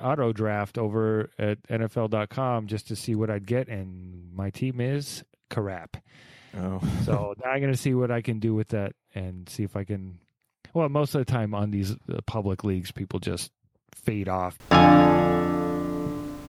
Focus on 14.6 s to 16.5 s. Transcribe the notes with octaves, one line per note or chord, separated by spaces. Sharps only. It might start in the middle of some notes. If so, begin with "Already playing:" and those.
F2 D3 F5 G#5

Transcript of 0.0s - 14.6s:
auto draft over at NFL.com just to see what I'd get, and my team is crap. Oh, So now I'm going to see what I can do with that and see if I can. Well, most of the time on these uh, public leagues, people just fade off